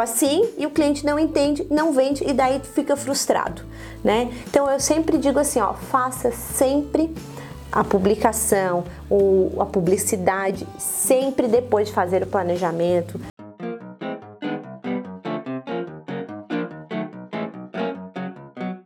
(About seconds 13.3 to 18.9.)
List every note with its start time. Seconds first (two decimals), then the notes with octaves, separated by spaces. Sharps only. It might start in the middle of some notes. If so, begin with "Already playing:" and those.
13.39 G#2
13.60 F3 A#3
13.80 B1
14.01 A2 E3 G#3 C4
14.22 G#2
14.42 D#3 G#3 B3 D4
14.63 C2
14.84 B2 G3 B3
15.05 F#2
15.25 D3 F3 A3 C#4
15.46 C3
15.67 F3 A#3 C#4
15.87 D#2
16.08 C#3 F#3 A#3
16.29 G#2
16.50 F3 A#3 D4 F4
16.71 D#2
16.91 D#3 F#3 A3
17.13 B1
17.33 A2 E3 G#3 C#4
17.54 B1
17.74 A2 F#3 A#3 C#4
17.95 F#2
18.16 C#3 F#3
18.36 C#2
18.57 B2 F#3